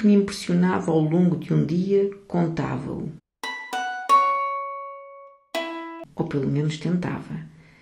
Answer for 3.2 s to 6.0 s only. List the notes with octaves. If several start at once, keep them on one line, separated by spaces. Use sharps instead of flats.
B5
F#5
C#5
E4